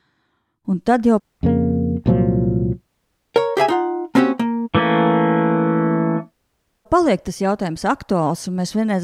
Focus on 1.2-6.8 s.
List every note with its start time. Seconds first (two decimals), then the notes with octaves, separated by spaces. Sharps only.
1.43 F2 C#3 A#3
2.06 C2 A#2 F3 F#3
3.36 A#4 C#5
3.57 G4 G#4 E5 G#5
3.68 D#4 F4 F#5
4.15 A#3 C4 C#4 F#4 G4
4.39 A#3
4.75 E3 A3 A#3 C#4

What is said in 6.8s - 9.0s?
paliek tas jautājums aktuāls, un mēs vienreiz